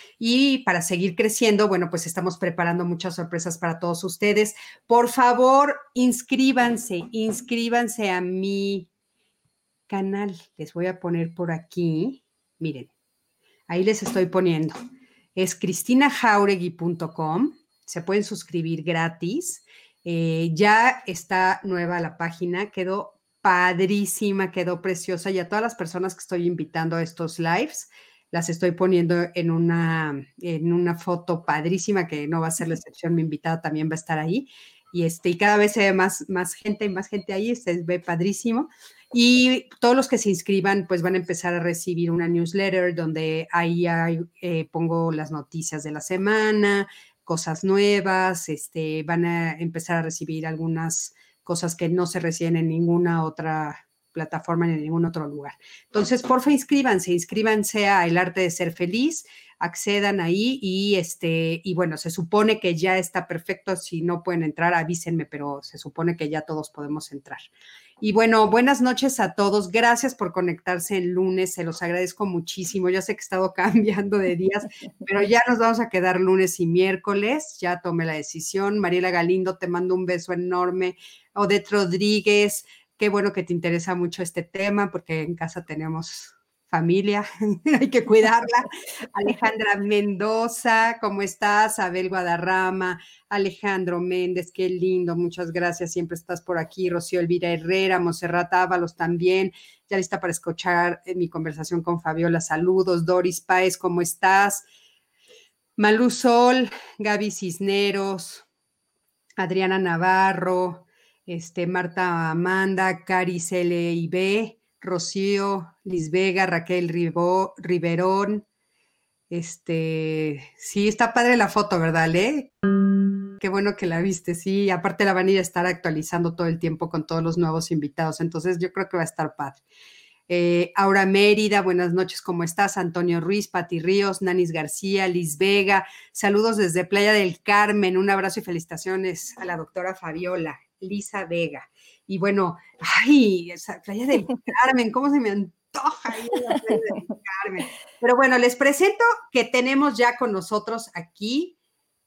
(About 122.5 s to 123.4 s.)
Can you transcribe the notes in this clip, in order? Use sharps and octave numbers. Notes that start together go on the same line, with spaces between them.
G3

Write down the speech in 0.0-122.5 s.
Y para seguir creciendo, bueno, pues estamos preparando muchas sorpresas para todos ustedes. Por favor, inscríbanse, inscríbanse a mi canal. Les voy a poner por aquí, miren, ahí les estoy poniendo. Es cristinajauregui.com. Se pueden suscribir gratis. Eh, ya está nueva la página, quedó padrísima, quedó preciosa y a todas las personas que estoy invitando a estos lives, las estoy poniendo en una, en una foto padrísima que no va a ser la excepción, mi invitada también va a estar ahí. Y, este, y cada vez se más, más gente y más gente ahí, se ve padrísimo. Y todos los que se inscriban, pues van a empezar a recibir una newsletter donde ahí eh, pongo las noticias de la semana, cosas nuevas, este, van a empezar a recibir algunas cosas que no se reciben en ninguna otra plataforma ni en ningún otro lugar. Entonces, porfa, inscríbanse, inscríbanse a El Arte de Ser Feliz, accedan ahí y este, y bueno, se supone que ya está perfecto. Si no pueden entrar, avísenme, pero se supone que ya todos podemos entrar. Y bueno, buenas noches a todos. Gracias por conectarse el lunes. Se los agradezco muchísimo. Ya sé que he estado cambiando de días, pero ya nos vamos a quedar lunes y miércoles. Ya tomé la decisión. Mariela Galindo, te mando un beso enorme. Odette Rodríguez, Qué bueno que te interesa mucho este tema porque en casa tenemos familia, hay que cuidarla. Alejandra Mendoza, ¿cómo estás? Abel Guadarrama, Alejandro Méndez, qué lindo, muchas gracias, siempre estás por aquí. Rocío Elvira Herrera, Monserrat Ábalos también, ya lista para escuchar eh, mi conversación con Fabiola, saludos. Doris Páez, ¿cómo estás? Malú Sol, Gaby Cisneros, Adriana Navarro, este, Marta Amanda, Cari B, Rocío, Liz Vega, Raquel Riverón. Este, sí, está padre la foto, ¿verdad, Le?